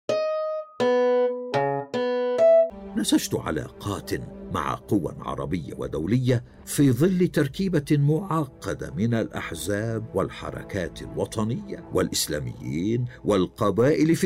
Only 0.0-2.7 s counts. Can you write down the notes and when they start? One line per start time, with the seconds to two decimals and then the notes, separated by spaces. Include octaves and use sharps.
0.09 D#5
0.80 B3
1.54 C#3
1.94 B3
2.38 E5